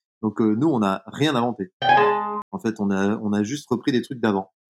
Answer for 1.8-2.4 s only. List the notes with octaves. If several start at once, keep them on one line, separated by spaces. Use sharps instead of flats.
G5
G#5
G#3 A5